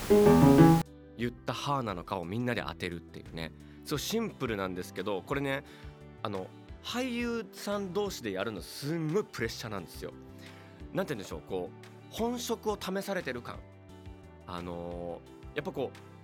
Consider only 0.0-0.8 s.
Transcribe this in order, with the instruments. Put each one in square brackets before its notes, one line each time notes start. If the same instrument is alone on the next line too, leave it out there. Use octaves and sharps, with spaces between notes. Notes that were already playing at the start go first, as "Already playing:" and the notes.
[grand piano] G#3
E2
C#3
E3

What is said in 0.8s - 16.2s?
言った「は」なのかをみんなで当てるっていうねそうシンプルなんですけどこれねあの俳優さん同士でやるのすんごいプレッシャーなんですよ。なんて言うんでしょうこう本職を試されてる感あのーやっぱこう